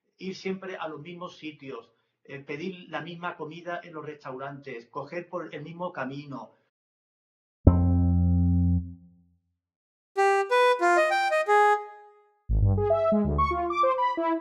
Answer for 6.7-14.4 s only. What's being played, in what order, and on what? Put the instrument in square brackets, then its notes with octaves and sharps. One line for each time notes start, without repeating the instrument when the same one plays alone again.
[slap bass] F2 C4
[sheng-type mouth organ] G4
B4
F4
D#5
G5
D#5
G#4
[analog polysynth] G#1
G2
G#4
E5
G#3
D2
C#6
F4
D6
C5
B5
E4